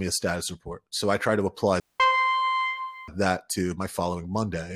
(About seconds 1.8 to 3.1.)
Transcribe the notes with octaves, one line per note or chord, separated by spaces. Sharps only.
C6